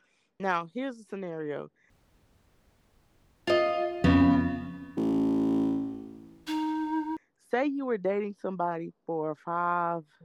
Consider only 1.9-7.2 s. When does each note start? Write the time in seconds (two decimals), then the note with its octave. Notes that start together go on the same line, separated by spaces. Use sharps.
3.47 F4 D#5
4.04 F2 C#3 B3
4.97 A1
6.47 D#4